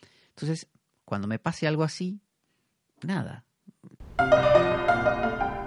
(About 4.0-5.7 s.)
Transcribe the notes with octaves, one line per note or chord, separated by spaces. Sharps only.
C3 F5
C2 D#5
D5
F3 D#5
C2
A#2 F5
C2 D#5
A3 F5
C2 G5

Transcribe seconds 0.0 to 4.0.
Entonces, cuando me pase algo así, nada,